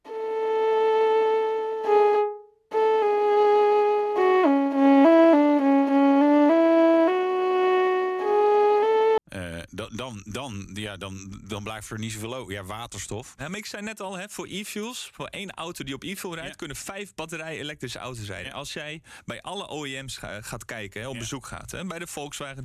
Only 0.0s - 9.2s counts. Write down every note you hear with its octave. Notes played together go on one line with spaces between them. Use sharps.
A4
G#4
A4
G#4
F#4
C#4
C#4
E4
D4
C#4
C#4
D4
E4
F#4
G#4
A4